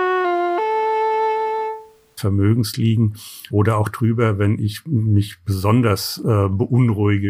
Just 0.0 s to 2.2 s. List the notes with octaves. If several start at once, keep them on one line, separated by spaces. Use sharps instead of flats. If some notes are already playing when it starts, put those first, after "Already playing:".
Already playing: F#4
F4
A4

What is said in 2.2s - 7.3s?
Vermögens liegen oder auch drüber, wenn ich mich besonders äh, beunruhige